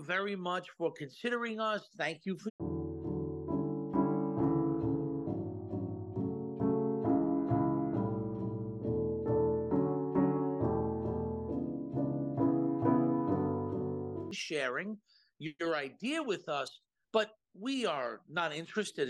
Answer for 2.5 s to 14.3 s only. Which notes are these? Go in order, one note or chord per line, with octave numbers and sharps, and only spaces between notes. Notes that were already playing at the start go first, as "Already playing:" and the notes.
E2 D3 F#3
E2 D3 F#3
D3 G3 C#4 E4
D3 G3 C#4 E4
D2 C#3 E3
D2 C#3 E3
A1 G2 F#3
A1 G2 F#3
C#3 F#3 A3
C#3 F#3 A3
C#2 C#3 E3
C#2 C#3 E3
B1 A2 G3
B1 A2 G3
E2 B2 A3 D4 A4
E2 B2 A3 D4 A4
D3 F#3 C#4
D3 F#3 C#4
E2 B2 A3 E4 G4
E2 B2 A3 E4 G4
C#2 C#3 E3 B3 D4
C#2 C#3 E3 B3 D4
C#3 E3 B3 E4
C#3 E3 B3 E4
G2 D3 F#3 B3
G2 D3 F#3 B3
E4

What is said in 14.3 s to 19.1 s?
sharing your idea with us. But we are not interested